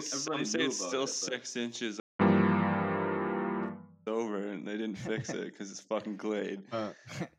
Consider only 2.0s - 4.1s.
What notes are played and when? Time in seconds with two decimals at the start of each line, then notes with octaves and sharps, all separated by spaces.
2.19 G2 E3 F3 G3 A#3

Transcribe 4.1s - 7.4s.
over, and they didn't fix it because it's fucking Glade. Uh,